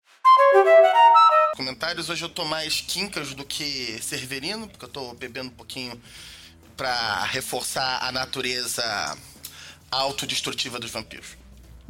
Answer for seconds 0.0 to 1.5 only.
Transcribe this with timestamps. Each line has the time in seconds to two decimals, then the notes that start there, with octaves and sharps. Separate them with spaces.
0.25 C6
0.38 C#5
0.53 G4
0.65 E5
0.83 F#5
0.94 A#5
1.14 E6
1.31 D#5